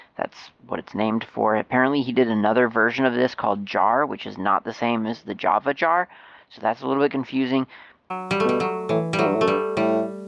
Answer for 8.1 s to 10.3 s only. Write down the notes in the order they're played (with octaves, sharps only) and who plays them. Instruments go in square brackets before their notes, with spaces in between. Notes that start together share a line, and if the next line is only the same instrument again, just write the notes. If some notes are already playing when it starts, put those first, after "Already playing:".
Already playing: [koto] F#3
G3
A3
[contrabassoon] B2 [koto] G3
[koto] F#3
[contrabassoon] A2 [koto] E3
[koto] G3
[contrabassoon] A2 [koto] F#3
[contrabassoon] G2
A2
[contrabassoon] F#2 [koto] A3
[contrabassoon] G2 [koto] G3
[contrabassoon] A2 [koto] G3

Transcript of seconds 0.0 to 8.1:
That's what it's named for. Apparently, he did another version of this called jar, which is not the same as the Java jar, so that's a little bit confusing.